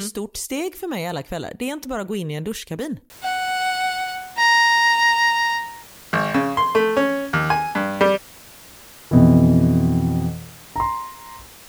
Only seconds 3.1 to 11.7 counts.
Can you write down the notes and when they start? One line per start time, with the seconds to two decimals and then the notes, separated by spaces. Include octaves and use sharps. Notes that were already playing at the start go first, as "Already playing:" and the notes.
3.23 F#5
4.38 A#5
6.13 G#1
6.34 C#3
6.57 C6
6.75 A3
6.97 C#4
7.33 D#2
7.50 G#5
7.75 G2
8.01 G3
9.11 F2 B2 E3
10.76 A#5 C6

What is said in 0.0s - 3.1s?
för stort steg för mig alla kvällar. Det är inte bara att gå in i en duschkabin.